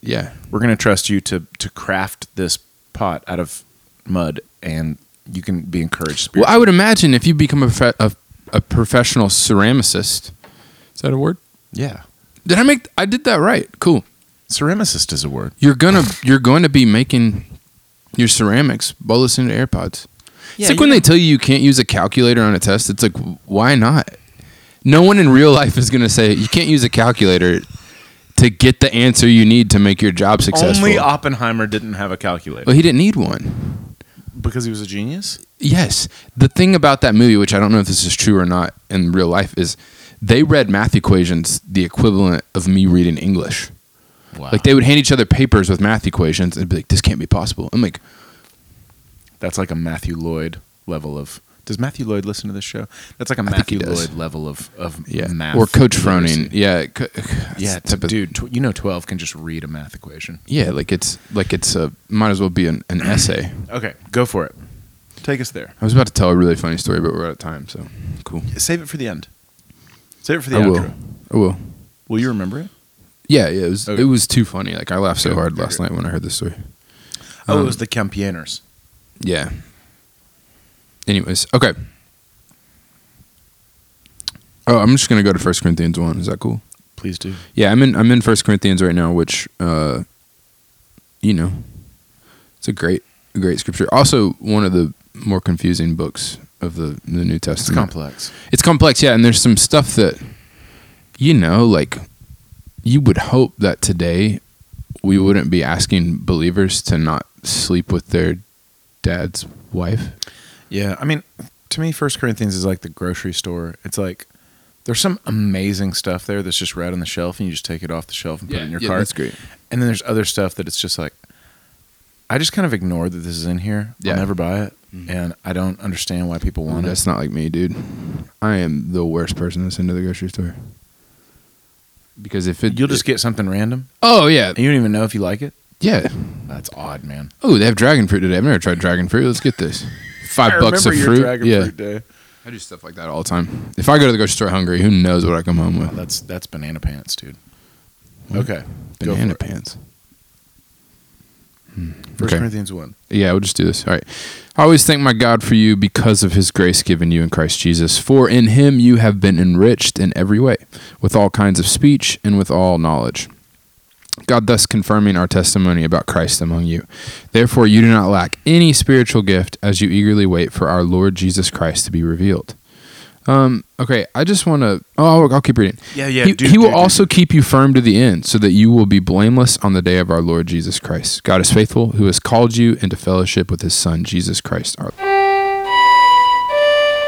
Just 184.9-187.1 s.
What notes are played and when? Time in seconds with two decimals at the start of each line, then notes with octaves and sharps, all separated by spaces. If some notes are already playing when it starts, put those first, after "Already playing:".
185.00 G4
185.67 B5
186.52 D5